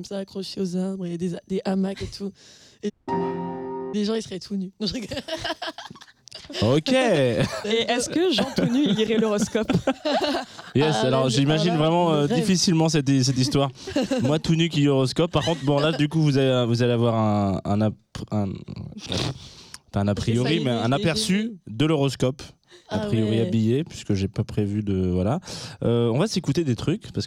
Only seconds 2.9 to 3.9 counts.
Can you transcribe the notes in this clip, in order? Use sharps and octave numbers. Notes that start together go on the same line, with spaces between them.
C3 F3 A#5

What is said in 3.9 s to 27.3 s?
les gens, ils seraient tout nus. Non, je rigole. Ok. Et est-ce que Jean tout nu il lirait l'horoscope Yes. Ah, alors j'imagine vraiment euh, difficilement cette, cette histoire. Moi, tout nu qui horoscope. Par contre, bon là, du coup, vous allez vous allez avoir un un, un- pas un a priori, Ça mais un aperçu de l'horoscope. A Ah priori ouais. habillé, puisque j'ai pas prévu de voilà. Euh, on va s'écouter des trucs parce